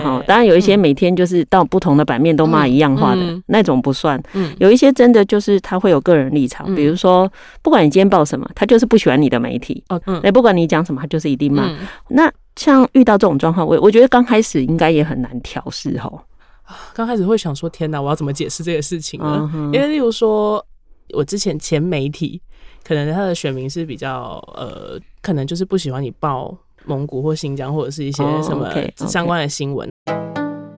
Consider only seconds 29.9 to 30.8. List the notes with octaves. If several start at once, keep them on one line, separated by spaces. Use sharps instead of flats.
A2 E3 G#3 E4
D4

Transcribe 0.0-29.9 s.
哈，当然有一些每天就是到不同的版面都骂一样话的那种不算，嗯，有一些真的就是他会有个人立场，比如说不管你今天报什么，他就是不喜欢你的媒体，哦，嗯，不管你讲什么，他就是一定骂。那像遇到这种状况，我我觉得刚开始应该也很难调适哈。刚开始会想说，天哪，我要怎么解释这个事情呢？因为例如说。我之前前媒体可能他的选民是比较呃，可能就是不喜欢你报蒙古或新疆或者是一些什么相关的新闻。Oh, okay, okay.